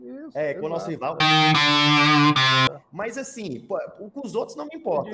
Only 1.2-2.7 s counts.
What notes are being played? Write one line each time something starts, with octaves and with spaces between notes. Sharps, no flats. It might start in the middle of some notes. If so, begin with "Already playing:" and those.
Already playing: D#3
D3
C3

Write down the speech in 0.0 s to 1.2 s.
Isso, é, com o nosso rival.